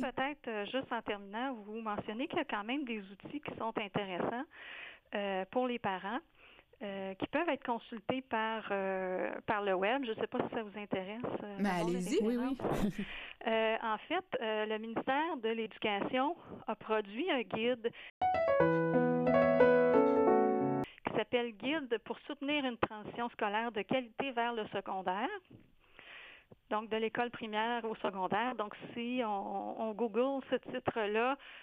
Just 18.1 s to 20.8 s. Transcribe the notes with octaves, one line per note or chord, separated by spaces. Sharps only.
F#5
E5
C#5
E3 B4
B3
B3 E5
C#5
E5
B3 B4
C#4 A4
A4
A3 F#4
C#3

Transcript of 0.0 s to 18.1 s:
peut-être, juste en terminant, vous mentionner qu'il y a quand même des outils qui sont intéressants euh, pour les parents. Euh, qui peuvent être consultés par euh, par le web. Je ne sais pas si ça vous intéresse. euh, Mais allez-y. Oui, oui. Euh, en fait, euh, le ministère de l'Éducation a produit un guide